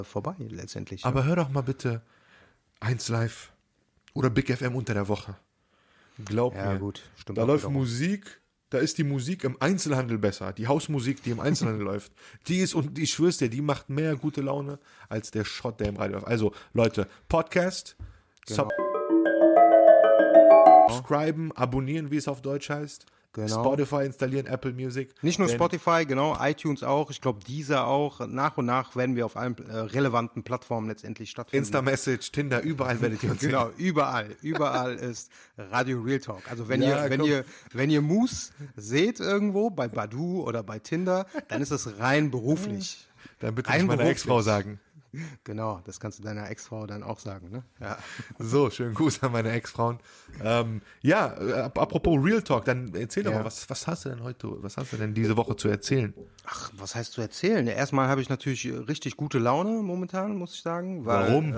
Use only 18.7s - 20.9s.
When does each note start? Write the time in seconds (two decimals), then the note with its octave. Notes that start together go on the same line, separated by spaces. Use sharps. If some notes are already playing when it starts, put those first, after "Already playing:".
Already playing: D5
18.79 F#4
18.94 A4
19.10 E4
19.26 C#5 D5
19.41 E4 D#5
19.56 A4 F5
19.72 C#5 E5
19.87 C#5 D#5
20.04 A4 C#5
20.19 D#4 D5
20.34 D#4 E5
20.50 G4 G#5
20.66 D#4 F#5